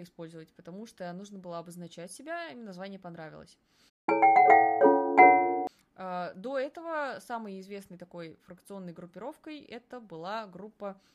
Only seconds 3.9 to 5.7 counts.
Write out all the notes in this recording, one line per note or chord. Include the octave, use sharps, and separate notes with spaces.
E4 A4 C#5 G#5
G5
F#5
E4 A4 C#5 F5 G5
C#4 F4 A4 C#5
D4 F4 A#4 C#5 F#5 G#5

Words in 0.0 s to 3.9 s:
использовать, потому что нужно было обозначать себя, им название понравилось.